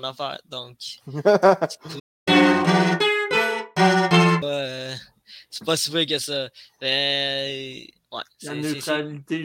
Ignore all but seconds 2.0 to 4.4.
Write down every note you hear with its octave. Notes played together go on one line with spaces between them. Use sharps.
F#2 F3 F#4
E2 F3
G#4
A3 A4 B4
F3 F#3
E3 A4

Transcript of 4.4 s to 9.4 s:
euh, c'est pas si pire que ça. Ben, ouais, La neutralité